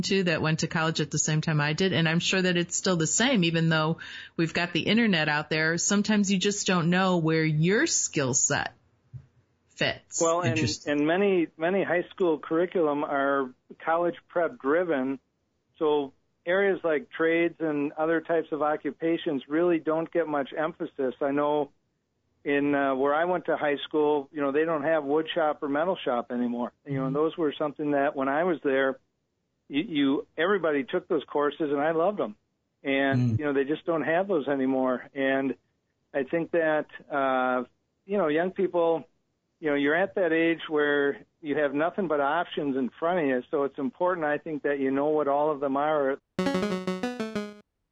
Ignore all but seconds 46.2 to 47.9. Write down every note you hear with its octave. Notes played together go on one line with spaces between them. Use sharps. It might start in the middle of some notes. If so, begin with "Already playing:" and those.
F#3
C#4
F#3
G#3
F#3
F#3
B3
A3
G#3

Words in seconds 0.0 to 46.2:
to that went to college at the same time I did. And I'm sure that it's still the same, even though we've got the internet out there. Sometimes you just don't know where your skill set fits. Well, and, and many many high school curriculum are college prep driven, so areas like trades and other types of occupations really don't get much emphasis. I know in uh, where I went to high school, you know, they don't have wood shop or metal shop anymore. You know, and those were something that when I was there, you, you everybody took those courses and I loved them. And you know, they just don't have those anymore. And I think that uh, you know, young people you know, you're at that age where you have nothing but options in front of you. So it's important, I think, that you know what all of them are, or at